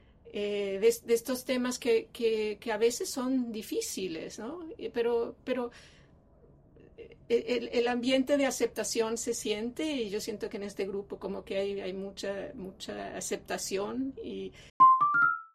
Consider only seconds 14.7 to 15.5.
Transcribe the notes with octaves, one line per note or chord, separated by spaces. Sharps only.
C6
D6
F6
E6